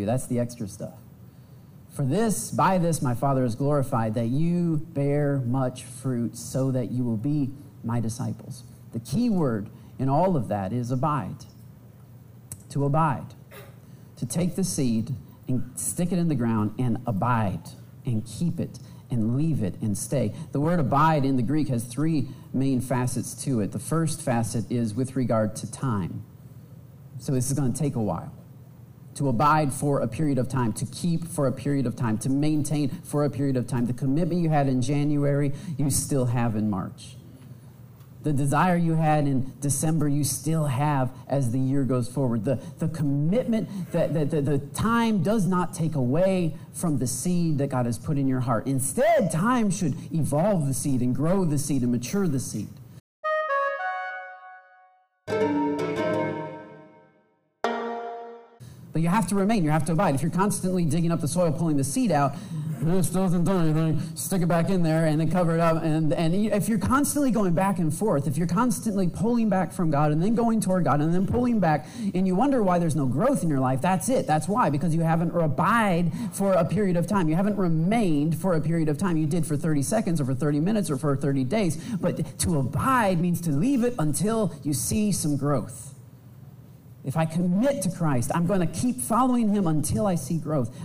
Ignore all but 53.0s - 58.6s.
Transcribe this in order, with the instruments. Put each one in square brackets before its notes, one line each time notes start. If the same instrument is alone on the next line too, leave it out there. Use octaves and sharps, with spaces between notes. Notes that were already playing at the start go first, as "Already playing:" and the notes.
[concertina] D#5
C#5
F#5
[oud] D#3 C4 A4
E2 D4 A#4
D3 E3 F#4
F3 A3 D#4
D#3
[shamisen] A#3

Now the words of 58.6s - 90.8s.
But you have to remain, you have to abide. If you're constantly digging up the soil, pulling the seed out, this doesn't do anything, stick it back in there and then cover it up. And, and if you're constantly going back and forth, if you're constantly pulling back from God and then going toward God and then pulling back, and you wonder why there's no growth in your life, that's it. That's why, because you haven't abide for a period of time. You haven't remained for a period of time. You did for 30 seconds or for 30 minutes or for 30 days. But to abide means to leave it until you see some growth. If I commit to Christ, I'm going to keep following him until I see growth,